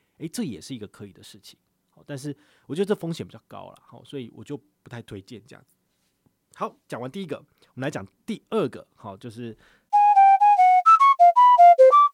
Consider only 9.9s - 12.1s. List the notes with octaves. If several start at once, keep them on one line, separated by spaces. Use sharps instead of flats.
G#5
G5
G#5
F#5
E6
C#6
F5
B5
F5
C5
D6